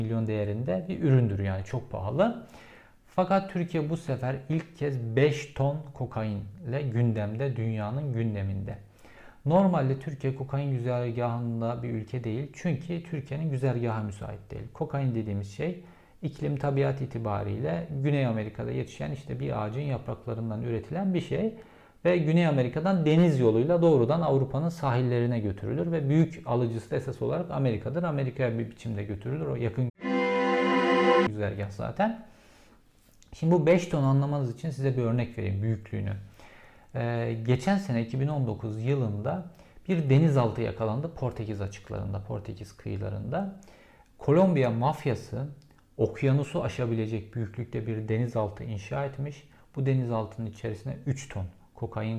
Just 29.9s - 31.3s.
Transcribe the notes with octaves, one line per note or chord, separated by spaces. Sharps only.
G3 C4 F4 B4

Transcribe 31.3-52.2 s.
güzergah zaten. Şimdi bu 5 ton anlamanız için size bir örnek vereyim büyüklüğünü. Ee, geçen sene 2019 yılında bir denizaltı yakalandı Portekiz açıklarında, Portekiz kıyılarında. Kolombiya mafyası okyanusu aşabilecek büyüklükte bir denizaltı inşa etmiş. Bu denizaltının içerisine 3 ton kokain